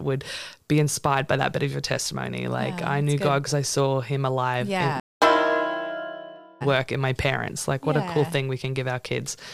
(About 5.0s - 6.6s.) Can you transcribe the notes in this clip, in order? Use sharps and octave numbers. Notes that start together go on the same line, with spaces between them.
D#3 F#3 E4 F4